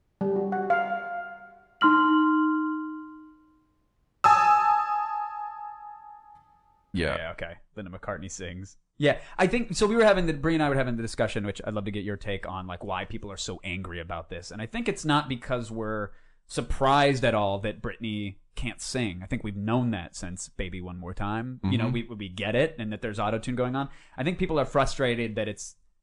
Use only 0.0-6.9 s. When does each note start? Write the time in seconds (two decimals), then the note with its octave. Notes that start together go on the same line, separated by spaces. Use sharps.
0.21 G3
0.36 F#4
0.52 F#5
0.70 F5
1.81 D#4 C6 F6 F#7
4.24 G#5 A5 D#6 E6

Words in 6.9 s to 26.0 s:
Yeah. yeah, okay. Linda McCartney sings. Yeah, I think so. We were having the Brie and I were having the discussion, which I'd love to get your take on, like why people are so angry about this. And I think it's not because we're surprised at all that Britney can't sing. I think we've known that since Baby One More Time. You know, mm-hmm. we we get it, and that there's auto tune going on. I think people are frustrated that it's